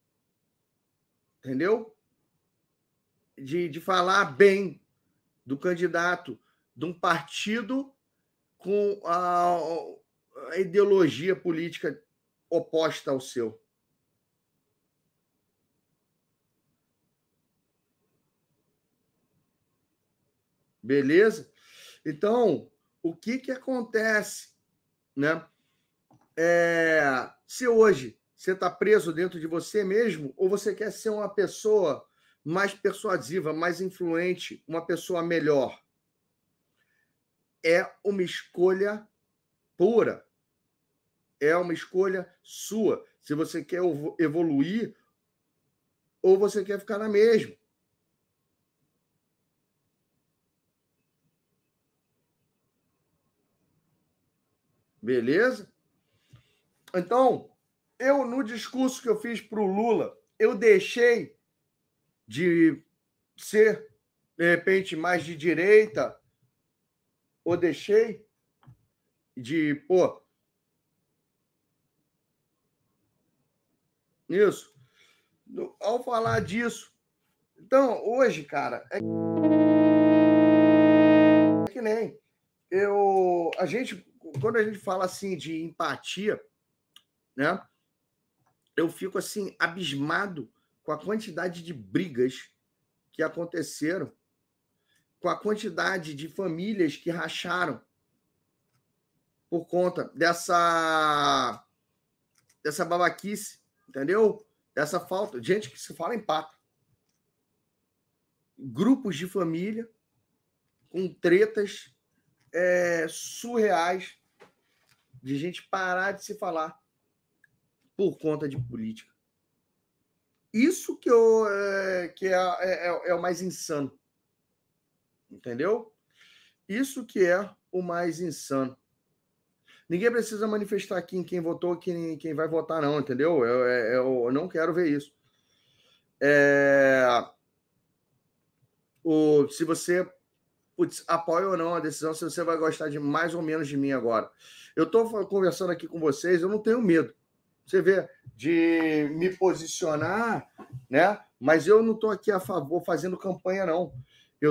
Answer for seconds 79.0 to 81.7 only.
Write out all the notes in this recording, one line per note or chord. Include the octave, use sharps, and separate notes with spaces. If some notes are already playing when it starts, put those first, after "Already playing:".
Already playing: A2 E3
D#4